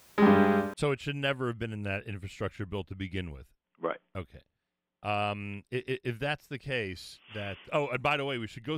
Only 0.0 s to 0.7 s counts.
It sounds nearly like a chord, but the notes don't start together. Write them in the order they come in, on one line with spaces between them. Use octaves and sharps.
G#3 G3 G2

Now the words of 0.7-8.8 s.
So it should never have been in that infrastructure bill to begin with. Right. Okay. Um, if, if that's the case, that oh, and by the way, we should go